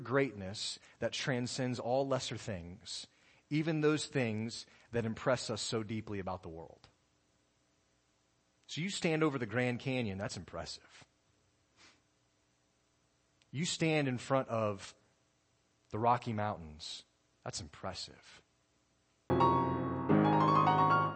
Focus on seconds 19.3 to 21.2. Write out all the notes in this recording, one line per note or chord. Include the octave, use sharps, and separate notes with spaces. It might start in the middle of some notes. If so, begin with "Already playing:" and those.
Already playing: F#1 F2 C3 F#3 G#5
A#5 C#6
G#1 G#2 D#3 G#3
G#5
A#5
C6
C#6
C6 D#6
F#5 A#5
A#5 C#6
C#6 F6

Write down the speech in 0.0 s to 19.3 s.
greatness that transcends all lesser things, even those things that impress us so deeply about the world. So you stand over the Grand Canyon, that's impressive. You stand in front of the Rocky Mountains, that's impressive.